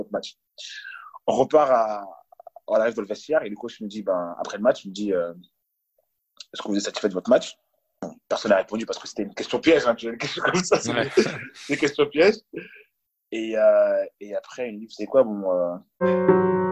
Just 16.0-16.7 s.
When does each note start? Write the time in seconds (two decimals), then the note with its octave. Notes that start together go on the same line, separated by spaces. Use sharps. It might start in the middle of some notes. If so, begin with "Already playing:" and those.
Already playing: F#3 C5
16.28 F#3